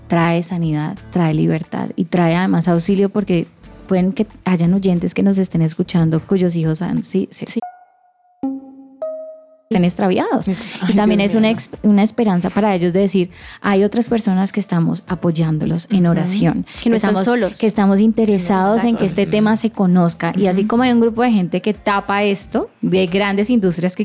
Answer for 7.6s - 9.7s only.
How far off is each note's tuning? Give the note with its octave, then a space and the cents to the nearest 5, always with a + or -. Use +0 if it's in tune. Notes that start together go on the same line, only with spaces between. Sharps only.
F#5 -45
C4 +40
D#5 +25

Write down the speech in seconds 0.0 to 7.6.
trae sanidad, trae libertad y trae además auxilio porque... Pueden que hayan oyentes que nos estén escuchando cuyos hijos han, sí, se Sí.